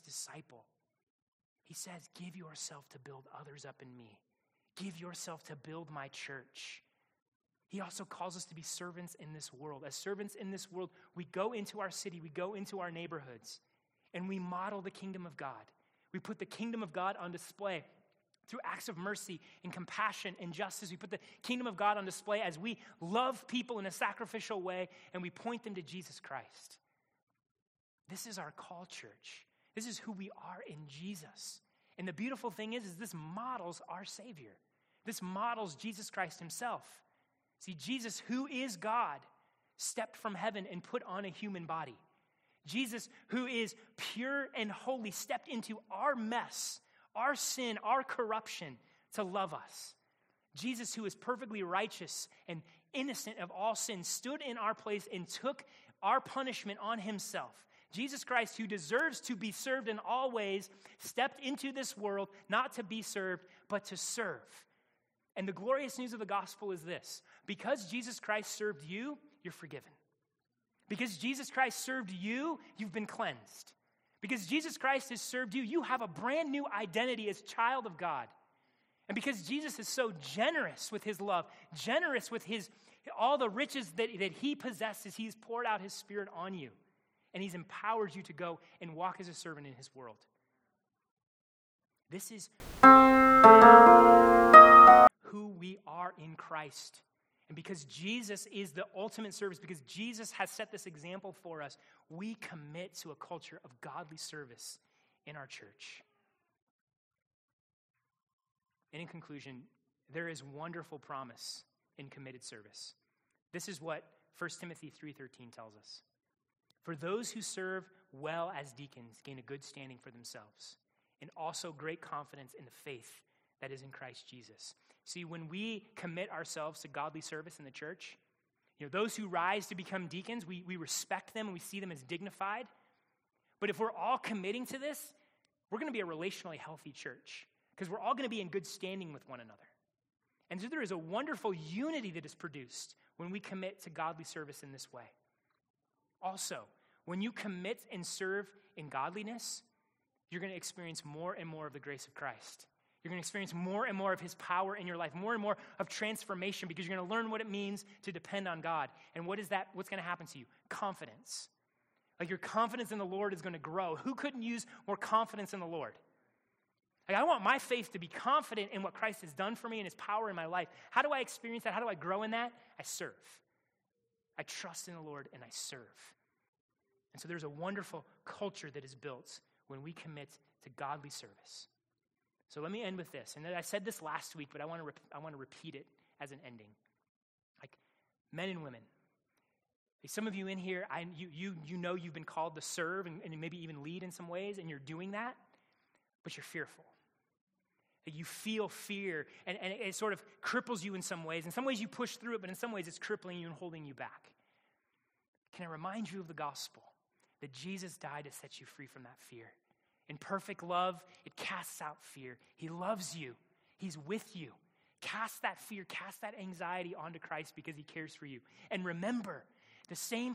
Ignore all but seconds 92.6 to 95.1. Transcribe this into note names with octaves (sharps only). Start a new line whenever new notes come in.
C4
A3
A#3
F4
D#5
F#5